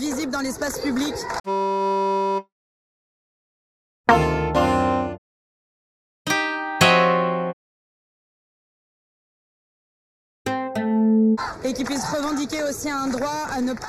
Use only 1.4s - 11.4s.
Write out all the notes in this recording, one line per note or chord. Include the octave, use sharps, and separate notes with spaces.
G3
D2 C3 D#3 A#3 F4 A4
F#2 C4 D4 F4
D#4 G4
F3 C4 F#4 C#5 D#5 E5
C4
A3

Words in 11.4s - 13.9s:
et qui puissent revendiquer aussi un droit à ne